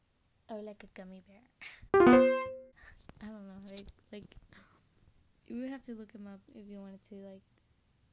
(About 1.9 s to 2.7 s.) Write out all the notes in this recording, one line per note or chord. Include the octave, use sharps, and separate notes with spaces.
G4
F4
B3
C5